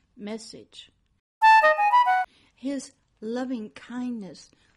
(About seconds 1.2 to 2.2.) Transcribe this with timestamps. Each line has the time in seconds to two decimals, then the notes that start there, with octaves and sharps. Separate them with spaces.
1.42 A5
1.63 D#5
1.77 G#5
1.92 B5
2.06 F#5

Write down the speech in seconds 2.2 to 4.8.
his loving kindness